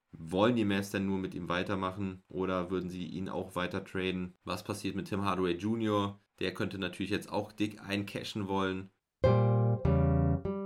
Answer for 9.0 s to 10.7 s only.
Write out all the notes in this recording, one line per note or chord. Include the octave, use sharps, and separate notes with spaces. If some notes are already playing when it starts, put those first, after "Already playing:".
A#2 G3 C5
E2 C#3 G3
G3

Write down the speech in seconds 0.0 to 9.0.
Wollen die Mavs denn nur mit ihm weitermachen oder würden sie ihn auch weiter traden? Was passiert mit Tim Hardaway Jr.? Der könnte natürlich jetzt auch dick eincashen wollen.